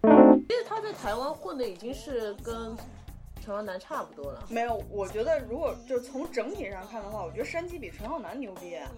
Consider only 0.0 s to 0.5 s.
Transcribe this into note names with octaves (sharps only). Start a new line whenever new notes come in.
A3 C4 D4 D#4 F#4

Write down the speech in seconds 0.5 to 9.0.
实他在台湾混的已经是跟陈浩南差不多了。没有，我觉得如果就是从整体上看的话，我觉得山鸡比陈浩南牛逼啊！